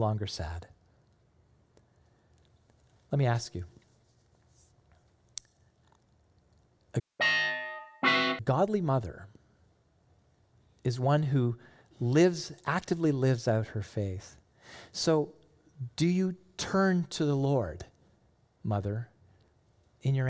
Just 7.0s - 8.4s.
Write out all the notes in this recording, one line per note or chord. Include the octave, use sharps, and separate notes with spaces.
D#5 A5
C4 F#4 B4 E5